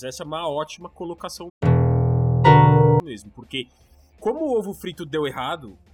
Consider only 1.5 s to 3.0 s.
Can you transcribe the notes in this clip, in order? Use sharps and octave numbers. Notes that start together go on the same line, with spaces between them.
E1 B2
D3 F#4 A#4 B4 A#5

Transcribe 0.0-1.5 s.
Essa é uma ótima colocação